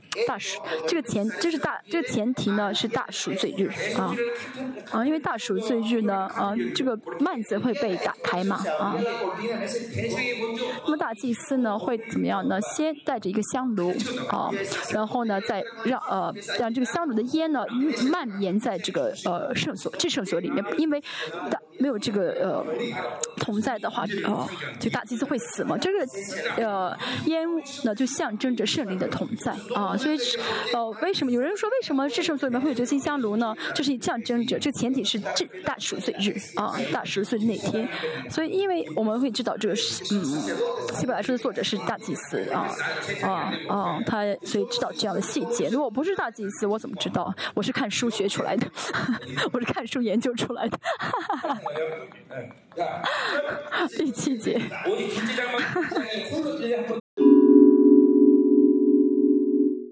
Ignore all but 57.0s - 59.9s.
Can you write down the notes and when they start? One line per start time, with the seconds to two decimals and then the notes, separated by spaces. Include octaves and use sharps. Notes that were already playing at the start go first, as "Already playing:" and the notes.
57.17 B3 C#4 D4 F#4 G#4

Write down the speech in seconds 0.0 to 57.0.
大暑，这个前这是大这个前提呢是大暑罪日啊啊，因为大暑罪日呢啊，这个幔子会被打开嘛啊。那么大祭司呢会怎么样呢？先带着一个香炉啊，然后呢再让呃让这个香炉的烟呢蔓延在这个呃圣所至圣所里面，因为大没有这个呃同在的话，啊，就大祭司会死嘛？这个呃烟呢，就象征着圣灵的同在啊。所以呃，为什么有人说为什么至圣所里面会有这个金香炉呢？就是象征着这个前提是至大赎罪日啊，大赎罪那天。所以因为我们会知道这个是嗯，希伯来书的作者是大祭司啊啊啊，他所以知道这样的细节。如果不是大祭司，我怎么知道？我是看书学出来的，我是看书研究出来的。第七节。